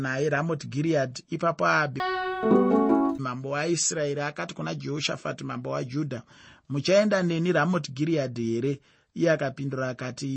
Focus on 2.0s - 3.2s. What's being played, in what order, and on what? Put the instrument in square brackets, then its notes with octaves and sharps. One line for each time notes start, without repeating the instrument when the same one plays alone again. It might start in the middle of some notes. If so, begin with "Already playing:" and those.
Already playing: [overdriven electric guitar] F#4
[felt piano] A3
G3 B3
A3 C#4
C#4 E4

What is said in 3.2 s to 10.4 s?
mambo waaisraeri akati kuna jehoshafati mambo wajudha muchaenda neni ramot giriadhi here? Iye akapindura akati